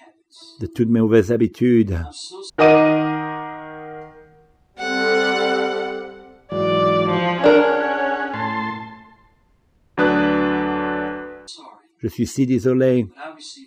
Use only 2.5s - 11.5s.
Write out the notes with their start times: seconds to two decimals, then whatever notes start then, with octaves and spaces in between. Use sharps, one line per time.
2.58 D#3 A#4 D#5 F#5 D6 D#7
4.79 G3 C4 A4 F#5
6.52 G#2 E3 F#3 D5
7.09 F3
7.44 C#4 D4 G#4 A#4 C#5 F#5
8.34 A2 A5 C6
9.97 D2 F#3 D4 B4 D#6 F#6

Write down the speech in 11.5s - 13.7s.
Je suis si désolé,